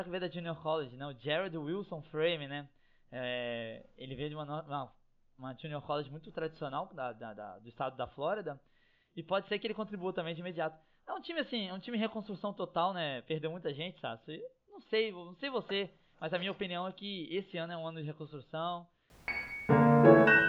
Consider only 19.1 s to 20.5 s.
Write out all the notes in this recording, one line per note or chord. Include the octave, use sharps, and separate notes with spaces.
C#7
D3 A#3
E3 A3 E4 C#5
F#6 G6 A#6 E7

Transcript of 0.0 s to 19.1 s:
que veio da Junior College, né? O Jared Wilson Frame, né? É, ele veio de uma, uma, uma, Junior College muito tradicional da, da, da, do estado da Flórida. E pode ser que ele contribua também de imediato. É um time assim, é um time em reconstrução total, né? Perdeu muita gente, sabe? Não sei, não sei você, mas a minha opinião é que esse ano é um ano de reconstrução.